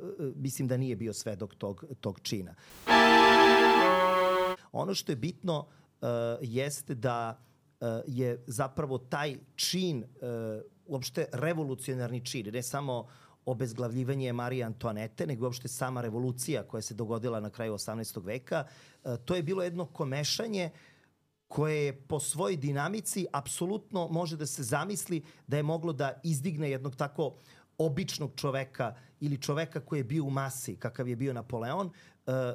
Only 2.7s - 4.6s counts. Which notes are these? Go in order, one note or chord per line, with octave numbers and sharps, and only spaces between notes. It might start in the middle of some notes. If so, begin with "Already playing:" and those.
A#3 E4 G4 G#5 A5
F#3